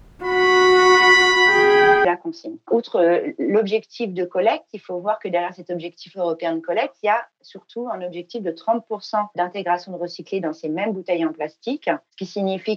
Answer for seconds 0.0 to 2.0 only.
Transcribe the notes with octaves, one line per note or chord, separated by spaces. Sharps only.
F#4 B5
G#4 G5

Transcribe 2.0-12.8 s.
la consigne. Outre l'objectif de collecte, il faut voir que derrière cet objectif européen de collecte, il y a surtout un objectif de 30% d'intégration de recyclés dans ces mêmes bouteilles en plastique, ce qui signifie